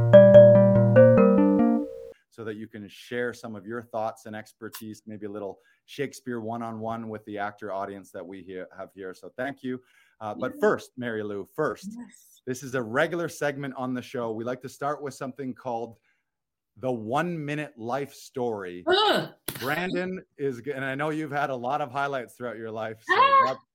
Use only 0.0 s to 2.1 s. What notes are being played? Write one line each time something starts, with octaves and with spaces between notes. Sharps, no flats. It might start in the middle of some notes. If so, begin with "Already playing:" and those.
Already playing: A#2
G3 D5
A#2 D5
G3
A#2
A#3 C5
G3 A#4
D4
A#3